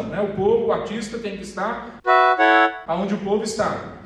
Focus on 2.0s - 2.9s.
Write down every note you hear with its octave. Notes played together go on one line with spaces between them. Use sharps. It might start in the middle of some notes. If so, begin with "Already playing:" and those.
F#4 B4 E5
E4 A4 C#5 F#5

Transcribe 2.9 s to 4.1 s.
aonde o povo está.